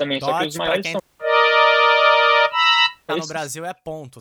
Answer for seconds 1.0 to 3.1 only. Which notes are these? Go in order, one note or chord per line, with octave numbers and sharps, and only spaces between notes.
A#4 D5 D#5
A#5 B5 E6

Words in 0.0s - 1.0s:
também, Dot, só que os maiores quem são